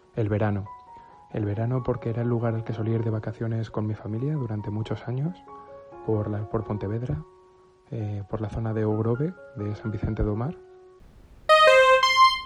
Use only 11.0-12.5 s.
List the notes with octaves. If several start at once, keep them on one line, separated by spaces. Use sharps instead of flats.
D#5
C5
C6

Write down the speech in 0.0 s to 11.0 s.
el verano. El verano porque era el lugar al que solía ir de vacaciones con mi familia durante muchos años, por, la, por Pontevedra, eh, por la zona de Ogrove, de San Vicente do Mar,